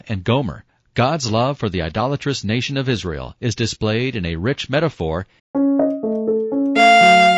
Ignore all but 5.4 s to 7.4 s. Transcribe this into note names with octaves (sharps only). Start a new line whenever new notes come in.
C#4
D#5
A3
A4
C#4
A3 F5
F#3